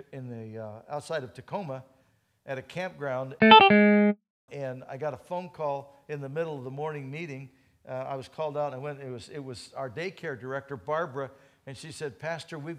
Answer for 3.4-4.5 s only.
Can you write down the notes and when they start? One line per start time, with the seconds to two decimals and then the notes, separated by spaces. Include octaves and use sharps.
3.42 A3
3.51 A4
3.61 G4
3.70 G#3